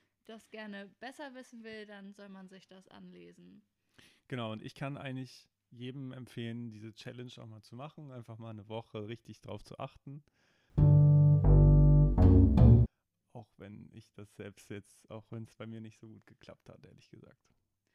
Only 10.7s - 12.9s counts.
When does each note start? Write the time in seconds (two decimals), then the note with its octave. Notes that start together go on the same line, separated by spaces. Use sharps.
10.78 G2 D3 E3
11.44 G1 D3
12.18 C2 F#2 A3 D4
12.57 D2 A#2